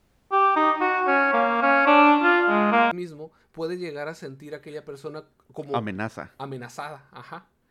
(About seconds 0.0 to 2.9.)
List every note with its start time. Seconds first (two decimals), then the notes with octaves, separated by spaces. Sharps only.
0.32 G4
0.56 D#4
0.81 F#4
1.07 C#4
1.33 A#3
1.62 C#4
1.87 D4
2.23 F4
2.48 G#3
2.72 A#3